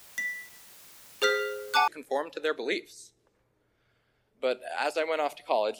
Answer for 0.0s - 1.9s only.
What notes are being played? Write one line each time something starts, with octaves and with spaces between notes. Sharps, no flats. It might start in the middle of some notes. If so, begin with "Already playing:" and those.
B6
G#4 C5 F6 B6
F#5 G#5 A5 D6 F#6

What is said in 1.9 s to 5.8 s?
conformed to their beliefs. But as I went off to college,